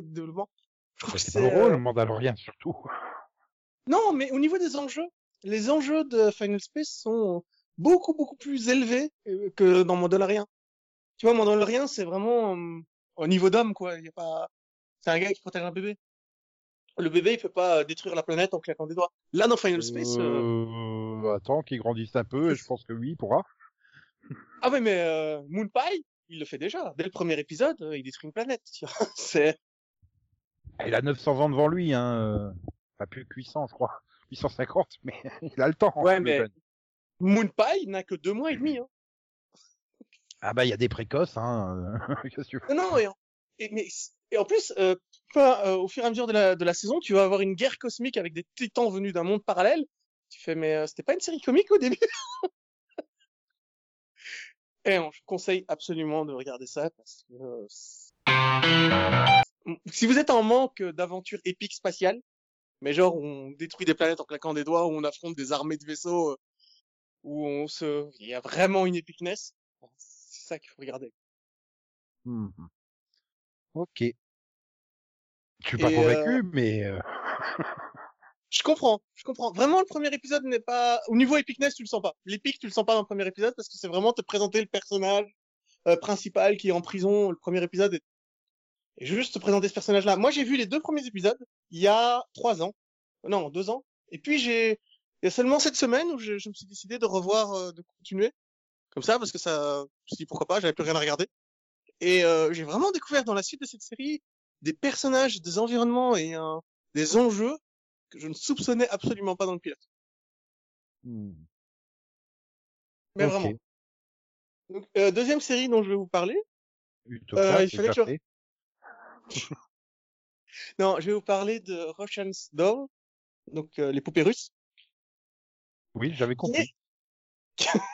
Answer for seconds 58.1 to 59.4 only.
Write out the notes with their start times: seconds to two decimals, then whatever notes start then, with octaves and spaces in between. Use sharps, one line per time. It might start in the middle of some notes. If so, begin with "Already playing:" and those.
58.28 C3
58.63 E3
58.91 F#2
59.13 B1
59.28 G5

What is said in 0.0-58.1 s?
du développement. Je trouve que C'est pas drôle, euh, Mandalorian, surtout. Non, mais au niveau des enjeux, les enjeux de Final Space sont beaucoup, beaucoup plus élevés euh, que dans Mandalorian. Tu vois, Mandalorian, c'est vraiment euh, au niveau d'homme, quoi. Il a pas, c'est un gars qui protège un bébé. Le bébé, il peut pas détruire la planète en claquant des doigts. Là, dans Final Space, euh, Euh, attends, qu'il grandisse un peu, et je pense que oui, il pourra. ah ouais, mais euh, Moon Pie, il le fait déjà. Dès le premier épisode, euh, il détruit une planète. tu vois. c'est, Il a 900 ans devant lui, hein. euh, Pas plus que 800, je crois. 850, mais il a le temps. Ouais, mais- jeune. Moon Pie n'a que deux mois et demi, hein. Ah bah, il y a des précoces, hein. euh, Qu'est-ce que tu veux? Non, non, et en, et, mais, et en plus, euh, pas, euh, au fur et à mesure de la, de la saison, tu vas avoir une guerre cosmique avec des titans venus d'un monde parallèle. Tu fais, mais euh, c'était pas une série comique au début? Et non, je conseille absolument de regarder ça parce que euh,